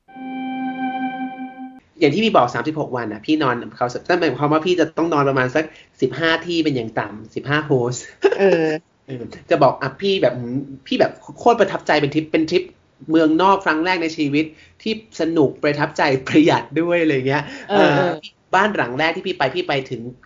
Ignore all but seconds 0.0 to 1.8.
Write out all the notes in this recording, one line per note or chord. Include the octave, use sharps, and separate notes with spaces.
C4 G5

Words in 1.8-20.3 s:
อย่างที่พี่บอก36วันนะพี่นอนเขานั่นหมายความว่าพี่จะต้องนอนประมาณสัก 15ที่เป็นอย่างต่ำ15 host เออเออจะบอกอะพี่แบบหืมพี่แบบโคตรประทับใจเป็นทริปเป็นทริปเมืองนอกครั้งแรกในชีวิตที่สนุกประทับใจประหยัดด้วยอะไรเงี้ยเออเออบ้านหลังแรกที่พี่ไปพี่ไปถึง